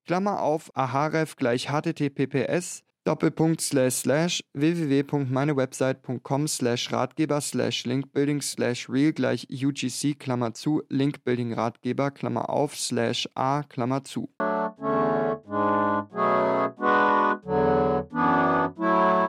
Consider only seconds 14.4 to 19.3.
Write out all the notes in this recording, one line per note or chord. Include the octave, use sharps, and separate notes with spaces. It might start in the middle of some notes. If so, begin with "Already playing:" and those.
Already playing: F#3 A3 D4
E2 D3 A3 C#4
G#2 G#3 D4
B2 F#3 A3 C#4 G#4
G#3 B3 D4 F#4 B4
E2 D3 F#3
F#2 E3 B3 D4
F#3 A3 E4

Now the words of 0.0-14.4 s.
Klammer auf, ahref gleich https Doppelpunkt slash slash www.meinewebsite.com slash Ratgeber slash Linkbuilding slash real gleich UGC Klammer zu Linkbuilding Ratgeber Klammer auf slash a Klammer zu.